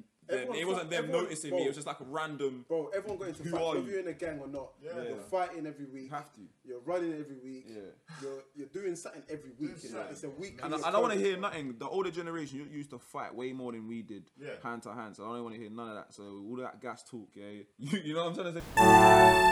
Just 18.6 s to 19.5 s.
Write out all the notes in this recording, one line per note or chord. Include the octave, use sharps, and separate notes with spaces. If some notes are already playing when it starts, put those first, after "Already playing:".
A2 F#3 A5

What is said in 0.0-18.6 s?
them, it wasn't them everyone- noticing me. It was just like a random. Bro, everyone got into Who fights, whether you? you're in a gang or not. Yeah. You're fighting every week. You have to. You're running every week. Yeah. You're you're doing something every week. You know? It's a week. And I, I don't want to hear nothing. The older generation used to fight way more than we did, Yeah. hand to hand. So I don't want to hear none of that. So all that gas talk, yeah. You, you know what I'm trying to say?